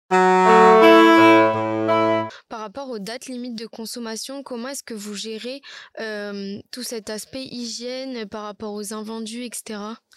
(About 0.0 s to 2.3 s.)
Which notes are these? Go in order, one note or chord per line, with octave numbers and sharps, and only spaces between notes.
F#3
A3
E4
A2
A2
E4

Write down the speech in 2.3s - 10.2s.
par rapport aux dates limites de consommation. Comment est-ce que vous gérez euh, tout cet aspect hygiène par rapport aux invendus, etc.